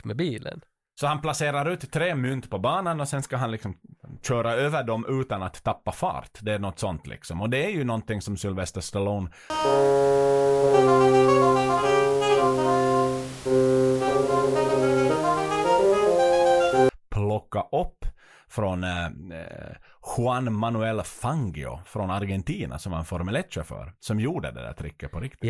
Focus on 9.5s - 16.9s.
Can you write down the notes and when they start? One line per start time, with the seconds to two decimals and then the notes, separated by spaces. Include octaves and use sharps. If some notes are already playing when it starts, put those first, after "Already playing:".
Already playing: D#4
9.65 C#3
10.63 C#3
10.73 C3 G4
10.87 F4
11.00 G4
11.14 G4
11.28 C#5
11.41 F4
11.56 G4
11.69 F4
11.77 G#4
11.83 C#3 G4
12.21 G#4
12.30 G4
12.37 C3 F4
12.57 D#4
12.64 F4
13.46 C3
14.00 C3 G4
14.07 C#3
14.15 C3
14.22 C#3
14.28 C3 F4
14.36 C#3
14.44 C3
14.51 C#3
14.55 C3 D#4
14.64 C#3
14.68 D#4
14.72 C3
14.82 C#4
14.97 C#4
15.09 D#3 D#4
15.23 F4
15.37 G4
15.51 G#4
15.64 F3 A#4
15.79 G3
15.92 G#3 G#4
16.06 F3
16.19 G5
16.33 G#5
16.46 G5
16.60 F5
16.73 C3 G5